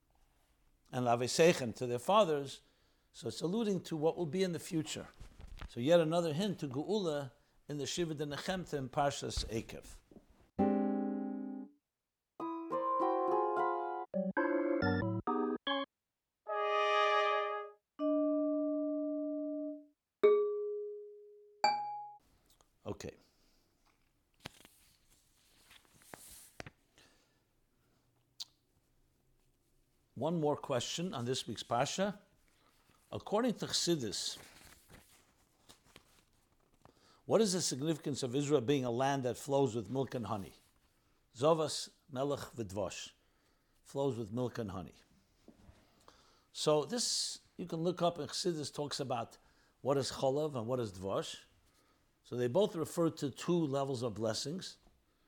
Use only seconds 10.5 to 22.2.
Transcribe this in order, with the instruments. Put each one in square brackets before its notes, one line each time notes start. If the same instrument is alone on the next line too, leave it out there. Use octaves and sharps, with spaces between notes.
[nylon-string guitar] G#3 C4 D4 G4
[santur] E4 D#6
A#4 C5 D5
E4 F#4 G5
F4 G#4
F5 F#5 B5
[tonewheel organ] F#3 G3
D4 E4 F4 C5 C#5
G2 F#3 B3 D4 A#4 A6
A2 F#3 E4
B3 D#4 G4 G#4
C#4 C#5 C6 C#6
[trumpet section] G#4 D5 D#5
[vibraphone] D4 D#5
[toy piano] G#4
G#5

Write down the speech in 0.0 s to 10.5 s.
and lavesechem to their fathers. So it's alluding to what will be in the future. So yet another hint to Geula in the Shiva de Nechemta in Parshas Eikev.